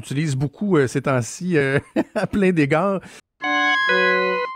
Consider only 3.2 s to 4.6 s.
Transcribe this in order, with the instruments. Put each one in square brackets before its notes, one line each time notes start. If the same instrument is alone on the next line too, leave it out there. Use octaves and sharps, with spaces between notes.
[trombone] D4 [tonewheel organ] F#5 [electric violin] C6 [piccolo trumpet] G#6
[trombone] F#3 [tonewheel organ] B4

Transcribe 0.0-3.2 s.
utilise beaucoup euh, ces temps-ci à plein d'égards.